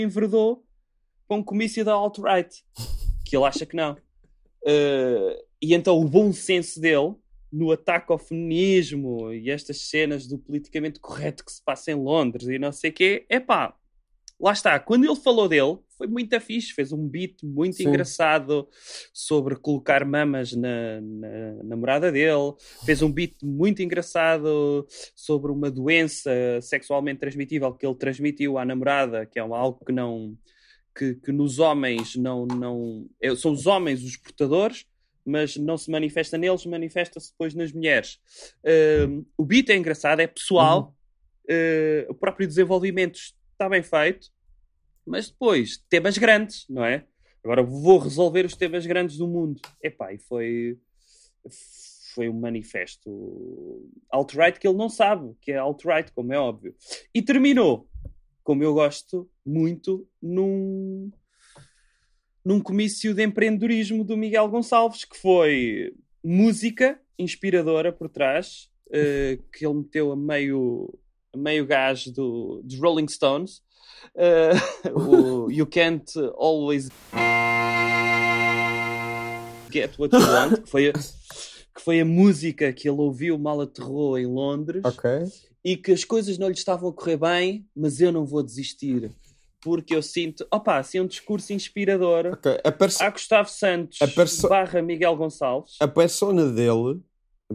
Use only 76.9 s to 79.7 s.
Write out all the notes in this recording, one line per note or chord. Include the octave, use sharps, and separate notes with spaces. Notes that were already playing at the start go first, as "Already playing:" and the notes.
A#2 F4